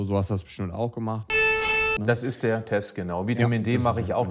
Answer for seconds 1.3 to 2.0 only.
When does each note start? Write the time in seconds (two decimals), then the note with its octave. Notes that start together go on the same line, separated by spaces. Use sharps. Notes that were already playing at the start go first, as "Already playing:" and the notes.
Already playing: A4
1.62 A4